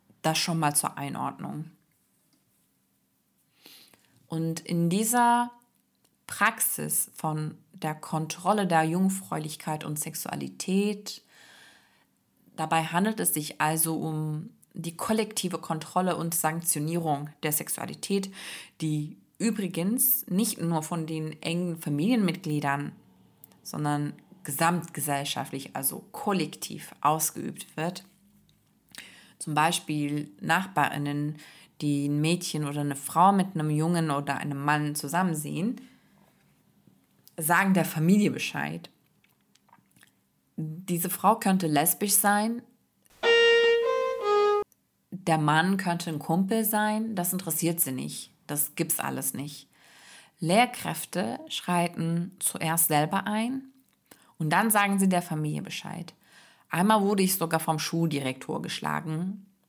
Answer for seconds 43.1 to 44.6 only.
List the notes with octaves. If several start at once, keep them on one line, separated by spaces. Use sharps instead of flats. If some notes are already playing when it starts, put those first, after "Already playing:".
A#4
C5
G#4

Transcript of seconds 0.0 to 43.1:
das schon mal zur Einordnung. Und in dieser Praxis von der Kontrolle der Jungfräulichkeit und Sexualität. Dabei handelt es sich also um die kollektive Kontrolle und Sanktionierung der Sexualität, die übrigens nicht nur von den engen Familienmitgliedern, sondern gesamtgesellschaftlich, also kollektiv ausgeübt wird. Zum Beispiel Nachbarinnen, die ein Mädchen oder eine Frau mit einem Jungen oder einem Mann zusammen sehen, sagen der Familie Bescheid. Diese Frau könnte lesbisch sein,